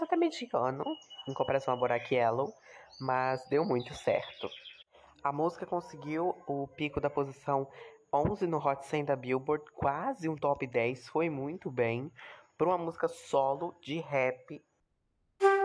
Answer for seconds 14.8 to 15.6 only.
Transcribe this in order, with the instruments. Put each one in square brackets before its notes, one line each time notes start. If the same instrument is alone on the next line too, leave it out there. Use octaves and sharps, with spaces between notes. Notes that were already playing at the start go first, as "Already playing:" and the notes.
[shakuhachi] G4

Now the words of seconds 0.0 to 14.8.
até mediano em comparação a Borak Yellow, mas deu muito certo. A música conseguiu o pico da posição 11 no Hot 100 da Billboard, quase um top 10, foi muito bem. por uma música solo de rap